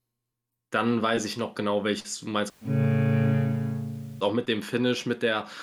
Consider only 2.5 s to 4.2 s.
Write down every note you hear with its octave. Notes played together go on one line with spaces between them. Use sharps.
A2 C#3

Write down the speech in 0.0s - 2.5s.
Dann weiß ich noch genau, welches du meinst.